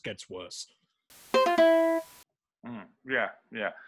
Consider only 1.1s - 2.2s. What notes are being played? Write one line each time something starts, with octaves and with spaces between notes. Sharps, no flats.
C5
F4
E4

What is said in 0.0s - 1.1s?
gets worse.